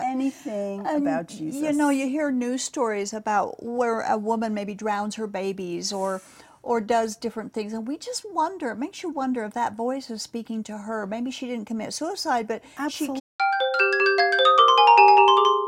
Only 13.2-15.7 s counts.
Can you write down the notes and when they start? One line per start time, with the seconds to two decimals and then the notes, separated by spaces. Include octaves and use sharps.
13.40 G5 F6
13.53 G6
13.60 C5
13.74 F6
13.79 G4 G6
13.93 G#6
14.00 G4
14.06 G6
14.18 F5 G#6
14.32 G6
14.39 C5
14.45 D#6
14.58 A#4 D6
14.68 C6
14.78 A#4 G#5
14.87 A#5
14.97 G4 G#5
15.08 G#5
15.17 G4 A#5
15.28 C6
15.37 G#4 D6
15.45 C6